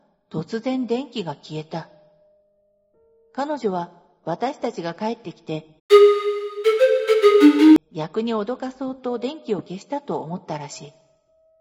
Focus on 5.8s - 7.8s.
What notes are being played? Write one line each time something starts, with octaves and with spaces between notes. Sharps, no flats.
G#4
A4
C5
A4
G#4
D4
D#4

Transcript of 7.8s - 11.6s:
逆に脅かそうと電気を消したと思ったらしい。